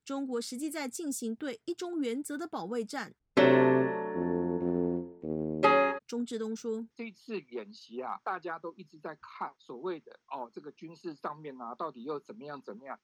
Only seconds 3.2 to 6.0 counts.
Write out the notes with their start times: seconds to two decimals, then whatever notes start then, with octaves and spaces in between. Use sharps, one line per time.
3.37 C3 F#3 A3 D4
4.15 F2
4.60 F2
5.23 D#2
5.63 F#3 C#4 G#4